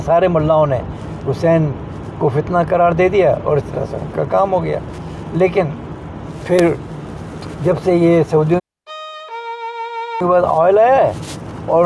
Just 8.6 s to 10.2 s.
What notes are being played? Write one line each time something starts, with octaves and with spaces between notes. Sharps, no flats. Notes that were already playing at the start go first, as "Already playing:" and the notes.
D#5
A#4